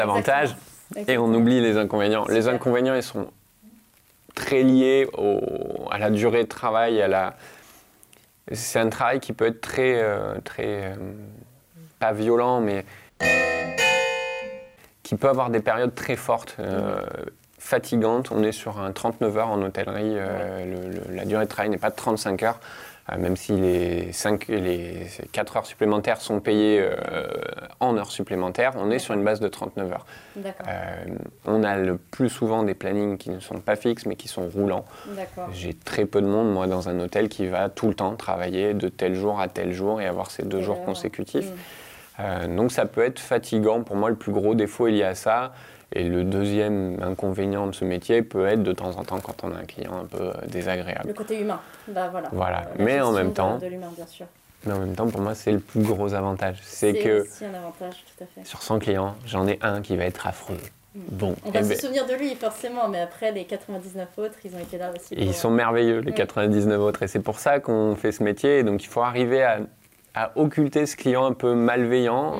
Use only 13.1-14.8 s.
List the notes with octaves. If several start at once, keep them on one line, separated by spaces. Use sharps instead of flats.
E2 C4 D#5
A#4 C5 F#5 G#5 A5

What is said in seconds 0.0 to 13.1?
avantages et on oublie les inconvénients. Les inconvénients, ils sont très liés à la durée de travail. C'est un travail qui peut être très, euh, très euh, pas violent, mais